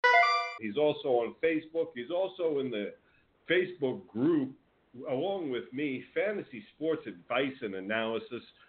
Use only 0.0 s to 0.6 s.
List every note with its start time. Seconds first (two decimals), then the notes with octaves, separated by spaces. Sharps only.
0.04 B4
0.13 F5
0.23 D6